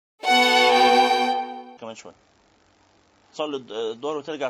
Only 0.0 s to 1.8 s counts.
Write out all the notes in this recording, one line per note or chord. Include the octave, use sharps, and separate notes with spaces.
B3 F#4 A4 F#5
G5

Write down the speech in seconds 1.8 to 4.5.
كمان شوية. صلي الظهر وترجع